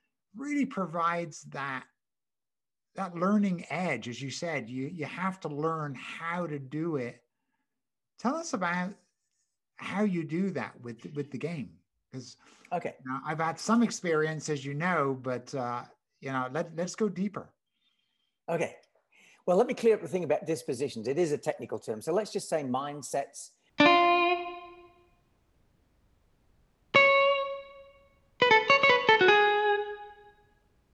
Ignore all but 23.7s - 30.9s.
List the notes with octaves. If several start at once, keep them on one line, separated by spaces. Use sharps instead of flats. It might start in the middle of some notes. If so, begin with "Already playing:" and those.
D4
F4
C#5
B4
A4
C#5
C#5
B4
A4
F#4
G#4